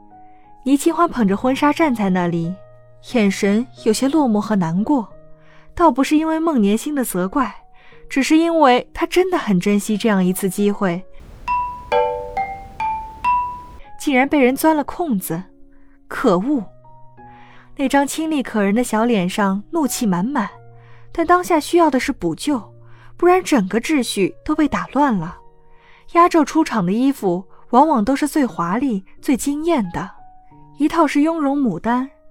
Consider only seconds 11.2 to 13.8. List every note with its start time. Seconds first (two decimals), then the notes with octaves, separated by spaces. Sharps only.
11.48 B5
11.92 B4 D5 G5 A5
12.37 G5
12.80 A5
13.24 B5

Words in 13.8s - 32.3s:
竟然被人钻了空子。可恶！那张清丽可人的小脸上怒气满满，但当下需要的是补救，不然整个秩序都被打乱了。压轴出场的衣服往往都是最华丽、最惊艳的，一套是雍容牡丹。